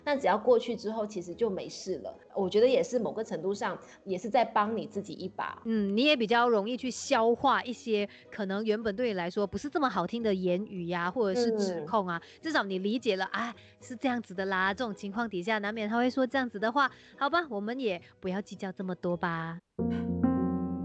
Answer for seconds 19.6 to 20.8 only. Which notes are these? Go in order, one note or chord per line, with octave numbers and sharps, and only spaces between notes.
F2 A#3
F2
C4
F#3